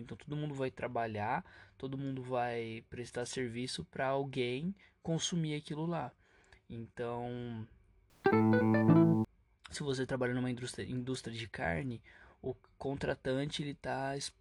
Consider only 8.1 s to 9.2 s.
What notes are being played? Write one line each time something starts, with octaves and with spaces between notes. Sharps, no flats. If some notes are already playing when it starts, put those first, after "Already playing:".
G4
A2 A4
B4
A2
D5
E3 D4
E4